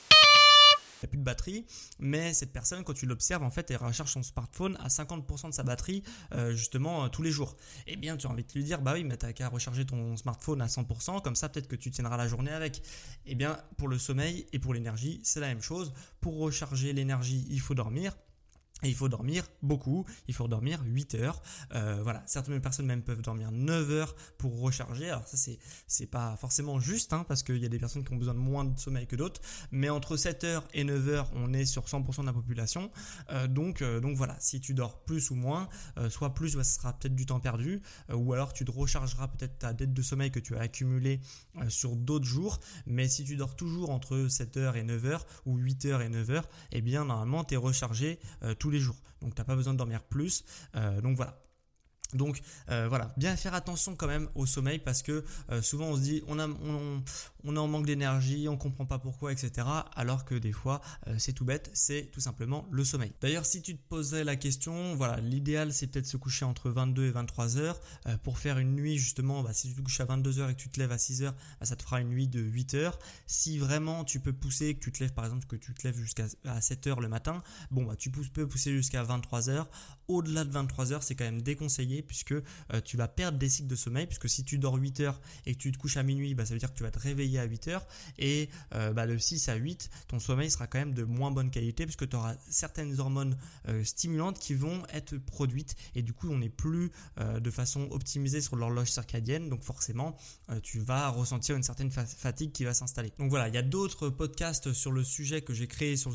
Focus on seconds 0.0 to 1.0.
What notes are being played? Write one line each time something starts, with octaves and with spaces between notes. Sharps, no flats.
D#5
D5
D5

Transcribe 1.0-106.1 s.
a plus de batterie. Mais cette personne, quand tu l'observes, en fait, elle recharge son smartphone à 50% de sa batterie euh, justement tous les jours. Eh bien, tu as envie de lui dire, bah oui, mais t'as qu'à recharger ton smartphone à 100%, comme ça peut-être que tu tiendras la journée avec. Eh bien, pour le sommeil et pour l'énergie, c'est la même chose. Pour recharger l'énergie, il faut dormir. Et il faut dormir beaucoup, il faut dormir 8 heures. Euh, voilà, certaines personnes même peuvent dormir 9 heures pour recharger. Alors ça c'est c'est pas forcément juste hein, parce qu'il y a des personnes qui ont besoin de moins de sommeil que d'autres, mais entre 7 heures et 9 heures, on est sur 100% de la population. Euh, donc euh, donc voilà, si tu dors plus ou moins, soit plus, bah, ce sera peut-être du temps perdu, ou alors tu te rechargeras peut-être ta dette de sommeil que tu as accumulée sur d'autres jours. Mais si tu dors toujours entre 7 heures et 9 heures ou 8 heures et 9 heures, eh bien normalement tu es rechargé tout les jours. Donc t'as pas besoin de dormir plus. Euh, donc voilà. Donc euh, voilà, bien faire attention quand même au sommeil parce que euh, souvent on se dit on a en manque d'énergie, on comprend pas pourquoi, etc. Alors que des fois euh, c'est tout bête, c'est tout simplement le sommeil. D'ailleurs si tu te posais la question, voilà, l'idéal c'est peut-être se coucher entre 22 et 23 heures pour faire une nuit justement. Bah, si tu te couches à 22 heures et que tu te lèves à 6 heures, bah, ça te fera une nuit de 8 heures. Si vraiment tu peux pousser, que tu te lèves par exemple, que tu te lèves jusqu'à 7 heures le matin, bon bah tu peux pousser jusqu'à 23 heures. Au-delà de 23 heures, c'est quand même déconseillé puisque euh, tu vas perdre des cycles de sommeil puisque si tu dors 8 heures et que tu te couches à minuit, bah, ça veut dire que tu vas te réveiller à 8 heures et euh, bah, de 6 à 8, ton sommeil sera quand même de moins bonne qualité puisque tu auras certaines hormones euh, stimulantes qui vont être produites et du coup on n'est plus de façon optimisée sur l'horloge circadienne donc forcément tu vas ressentir une certaine fatigue qui va s'installer. Donc voilà, il y a d'autres podcasts sur le sujet que j'ai créé sur le